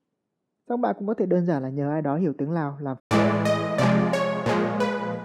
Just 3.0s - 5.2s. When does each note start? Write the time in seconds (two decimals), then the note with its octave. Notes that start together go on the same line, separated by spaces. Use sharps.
3.11 A2 E3 G#3 D5
3.45 D#5
3.78 C3 F3 G#3 D5
4.13 C#5
4.46 A#2 F3 G#3
4.80 B4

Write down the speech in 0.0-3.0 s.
Xong bạn cũng có thể đơn giản là nhờ ai đó hiểu tiếng Lào làm